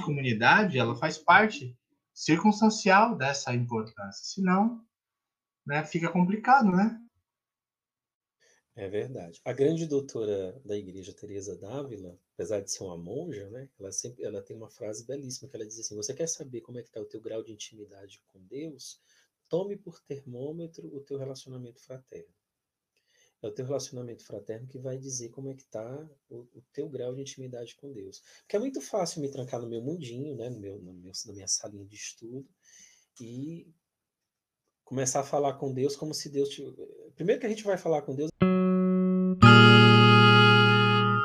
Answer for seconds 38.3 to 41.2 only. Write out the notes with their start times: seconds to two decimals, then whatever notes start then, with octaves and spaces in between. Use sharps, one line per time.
38.42 F#3
39.43 A#2 G3 G#4 D#6 F6